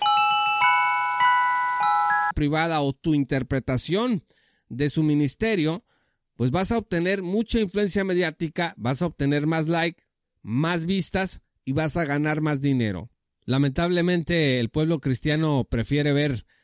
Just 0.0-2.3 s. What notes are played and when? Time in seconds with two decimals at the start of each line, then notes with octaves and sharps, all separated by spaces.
0.02 G#5 F#7
0.06 E6
0.17 E7
0.31 F#7
0.46 E7
0.61 B5 F#6 C#7
1.20 B5 F#6 B6
1.80 G#5 E6
2.10 G#6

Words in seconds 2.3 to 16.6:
privada o tu interpretación de su ministerio, pues vas a obtener mucha influencia mediática, vas a obtener más likes, más vistas y vas a ganar más dinero. Lamentablemente el pueblo cristiano prefiere ver